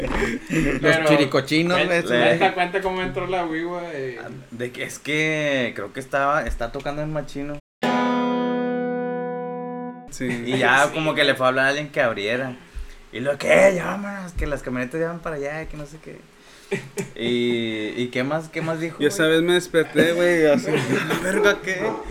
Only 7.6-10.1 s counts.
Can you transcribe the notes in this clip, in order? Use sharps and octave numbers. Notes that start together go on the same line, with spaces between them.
F3 G#3 B3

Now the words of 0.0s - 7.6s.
Los Pero- chiricochinos, güey. Cuenta, cuenta, cuenta cómo entró la Wii, güey. De que es que creo que estaba, está tocando el machino.